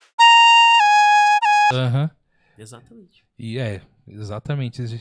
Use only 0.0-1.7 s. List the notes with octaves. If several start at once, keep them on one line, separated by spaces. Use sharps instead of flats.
A#5
G#5
A#5
G#5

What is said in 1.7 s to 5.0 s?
Aham. Exatamente. E é, exatamente.